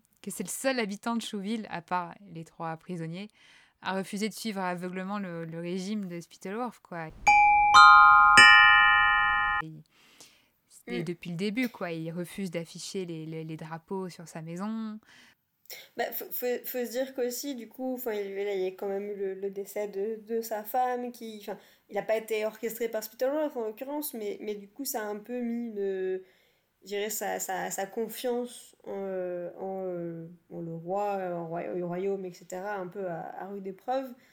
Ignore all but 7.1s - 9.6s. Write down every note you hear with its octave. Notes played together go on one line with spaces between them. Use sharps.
G#5 D7
C6 D#6 F6
A6 A#6 D7 E7 F#7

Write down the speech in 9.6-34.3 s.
et mm. depuis le début, quoi. Il refuse d'afficher les, les, drapeaux sur sa maison. Bah, faut, faut, se dire qu'aussi, du coup, il, il y a quand même eu le, décès de, de, sa femme, qui, il n'a pas été orchestré par Spittleworth en l'occurrence, mais, mais du coup, ça a un peu mis une, sa, sa, sa, confiance en, en, le roi, en, au royaume, etc., un peu à, à rude épreuve.